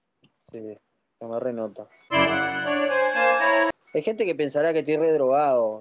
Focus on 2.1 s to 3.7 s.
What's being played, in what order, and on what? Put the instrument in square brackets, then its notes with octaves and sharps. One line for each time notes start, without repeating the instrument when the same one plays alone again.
[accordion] F#2 C#3 E4 D5 C6 E6
F#5
D4 C#5 D5
C5 G#5
A#3 C5 G#5 A5
E4 C#5 A#5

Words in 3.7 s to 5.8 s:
Hay gente que pensará que estoy re drogado.